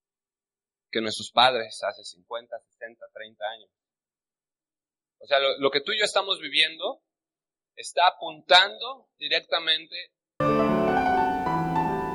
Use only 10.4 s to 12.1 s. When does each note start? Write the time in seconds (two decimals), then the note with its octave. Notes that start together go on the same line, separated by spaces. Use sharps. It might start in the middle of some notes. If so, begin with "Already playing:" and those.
Already playing: D2 D3 C5 D5
10.48 A3
10.59 E5
10.69 F#3
10.88 C4 F#5
10.97 G5
11.06 G3 F#5
11.17 A5
11.27 F#2
11.46 E3 B5
11.67 C4
11.76 A5
11.86 G3